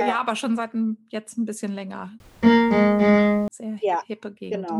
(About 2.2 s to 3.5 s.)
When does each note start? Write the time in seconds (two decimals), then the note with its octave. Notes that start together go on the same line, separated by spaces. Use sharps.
2.43 A#3
2.71 G#3
3.00 G#3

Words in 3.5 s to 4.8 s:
Sehr hippe Gegend. Genau.